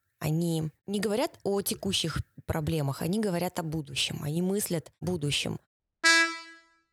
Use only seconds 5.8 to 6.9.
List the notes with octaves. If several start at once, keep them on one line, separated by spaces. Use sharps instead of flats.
E4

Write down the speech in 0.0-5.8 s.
Они не говорят о текущих проблемах, они говорят о будущем, они мыслят будущем.